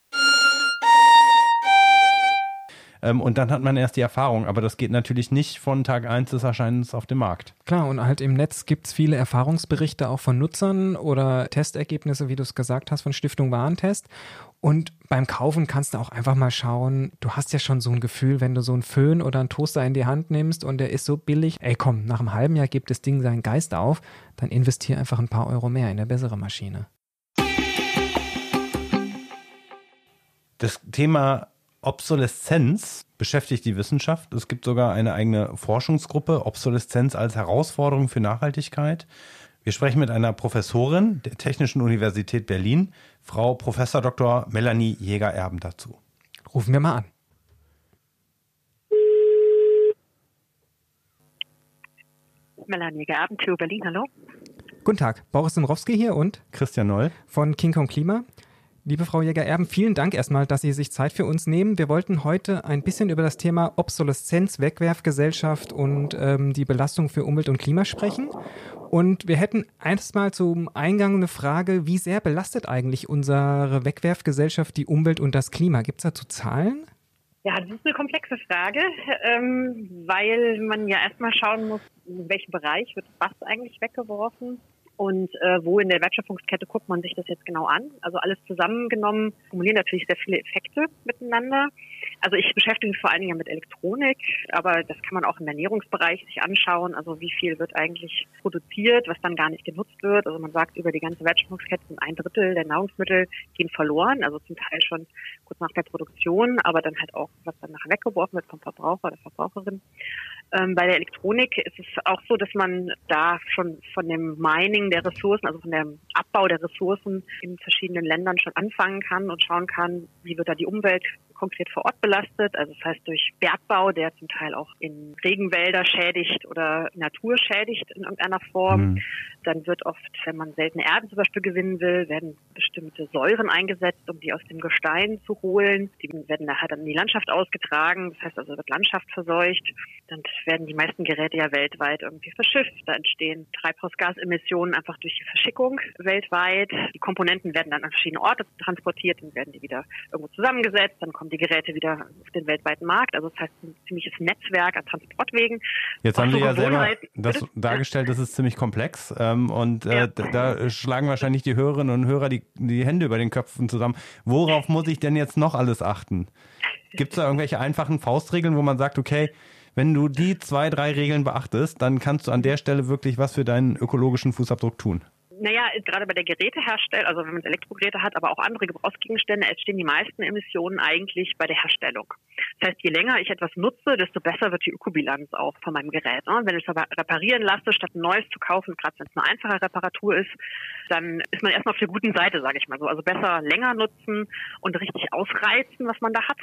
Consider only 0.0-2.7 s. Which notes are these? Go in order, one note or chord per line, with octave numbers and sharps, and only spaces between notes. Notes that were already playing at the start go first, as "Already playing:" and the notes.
F6
A#5
G5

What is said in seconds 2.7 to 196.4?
Ähm, und dann hat man erst die Erfahrung, aber das geht natürlich nicht von Tag 1 des Erscheinens auf dem Markt. Klar, und halt im Netz gibt's viele Erfahrungsberichte auch von Nutzern oder Testergebnisse, wie du es gesagt hast, von Stiftung Warentest. Und beim Kaufen kannst du auch einfach mal schauen, du hast ja schon so ein Gefühl, wenn du so einen Föhn oder einen Toaster in die Hand nimmst und der ist so billig, ey komm, nach einem halben Jahr gibt das Ding seinen Geist auf, dann investier einfach ein paar Euro mehr in eine bessere Maschine. Das Thema Obsoleszenz beschäftigt die Wissenschaft. Es gibt sogar eine eigene Forschungsgruppe, Obsoleszenz als Herausforderung für Nachhaltigkeit. Wir sprechen mit einer Professorin der Technischen Universität Berlin, Frau Professor Dr. Melanie Jäger-Erben dazu. Rufen wir mal an. Melanie Geerben, TU Berlin, hallo. Guten Tag, Boris Dombrowski hier und Christian Noll. von King Kong Klima. Liebe Frau Jäger-Erben, vielen Dank erstmal, dass Sie sich Zeit für uns nehmen. Wir wollten heute ein bisschen über das Thema Obsoleszenz, Wegwerfgesellschaft und ähm, die Belastung für Umwelt und Klima sprechen. Und wir hätten erstmal zum Eingang eine Frage, wie sehr belastet eigentlich unsere Wegwerfgesellschaft die Umwelt und das Klima? Gibt es dazu Zahlen? Ja, das ist eine komplexe Frage, ähm, weil man ja erstmal schauen muss, in welchem Bereich wird was eigentlich weggeworfen und äh, wo in der Wertschöpfungskette guckt man sich das jetzt genau an. Also alles zusammengenommen kumulieren natürlich sehr viele Effekte miteinander. Also ich beschäftige mich vor allen Dingen mit Elektronik, aber das kann man auch im Ernährungsbereich sich anschauen. Also wie viel wird eigentlich produziert, was dann gar nicht genutzt wird. Also man sagt, über die ganze Wertschöpfungskette sind ein Drittel der Nahrungsmittel gehen verloren, also zum Teil schon kurz nach der Produktion, aber dann halt auch, was dann nachher weggeworfen wird vom Verbraucher oder Verbraucherin. Ähm, bei der Elektronik ist es auch so, dass man da schon von dem Mining der Ressourcen, also von dem Abbau der Ressourcen in verschiedenen Ländern schon anfangen kann und schauen kann, wie wird da die Umwelt konkret vor Ort belastet. Also das heißt durch Bergbau, der zum Teil auch in Regenwälder schädigt oder Natur schädigt in irgendeiner Form. Mhm. Dann wird oft, wenn man seltene Erden zum Beispiel gewinnen will, werden bestimmte Säuren eingesetzt, um die aus dem Gestein zu holen. Die werden nachher dann in die Landschaft ausgetragen. Das heißt also, wird Landschaft verseucht. Dann werden die meisten Geräte ja weltweit irgendwie verschifft. Da entstehen Treibhausgasemissionen einfach durch die Verschickung weltweit. Die Komponenten werden dann an verschiedene Orte transportiert, dann werden die wieder irgendwo zusammengesetzt, dann kommen die Geräte wieder auf den weltweiten Markt. Also das heißt ein ziemliches Netzwerk an Transportwegen. Jetzt haben Sie ja selber das dargestellt, das ist ziemlich komplex. Ähm, und äh, Ja. da schlagen wahrscheinlich die Hörerinnen und Hörer die, die Hände über den Köpfen zusammen. Worauf muss ich denn jetzt noch alles achten? Gibt es da irgendwelche einfachen Faustregeln, wo man sagt, okay, wenn du die zwei, drei Regeln beachtest, dann kannst du an der Stelle wirklich was für deinen ökologischen Fußabdruck tun? Naja, gerade bei der Geräteherstellung, also wenn man Elektrogeräte hat, aber auch andere Gebrauchsgegenstände, entstehen die meisten Emissionen eigentlich bei der Herstellung. Das heißt, je länger ich etwas nutze, desto besser wird die Ökobilanz auch von meinem Gerät. ne? Wenn ich es aber reparieren lasse, statt ein neues zu kaufen, gerade wenn es eine einfache Reparatur ist, dann ist man erstmal auf der guten Seite, sage ich mal so. Also besser länger nutzen und richtig ausreizen, was man da hat.